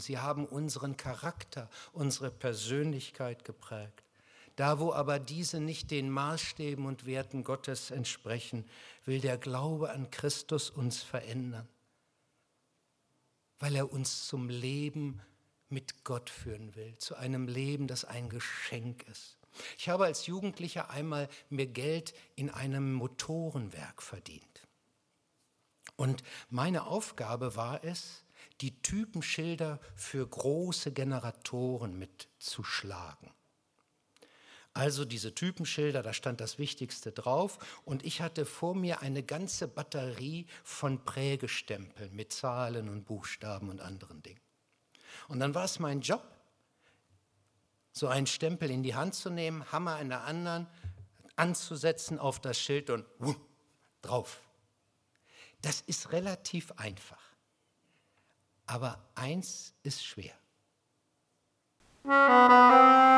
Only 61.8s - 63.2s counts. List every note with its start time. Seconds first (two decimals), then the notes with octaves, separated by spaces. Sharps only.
62.07 C#4
62.28 B3
62.49 B3
62.70 C4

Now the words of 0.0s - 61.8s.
Sie haben unseren Charakter, unsere Persönlichkeit geprägt. Da, wo aber diese nicht den Maßstäben und Werten Gottes entsprechen, will der Glaube an Christus uns verändern, weil er uns zum Leben mit Gott führen will, zu einem Leben, das ein Geschenk ist. Ich habe als Jugendlicher einmal mir Geld in einem Motorenwerk verdient. Und meine Aufgabe war es, die Typenschilder für große Generatoren mitzuschlagen. Also diese Typenschilder, da stand das Wichtigste drauf und ich hatte vor mir eine ganze Batterie von Prägestempeln mit Zahlen und Buchstaben und anderen Dingen. Und dann war es mein Job, so einen Stempel in die Hand zu nehmen, Hammer in der anderen, anzusetzen auf das Schild und wuh, drauf. Das ist relativ einfach. Aber eins ist schwer.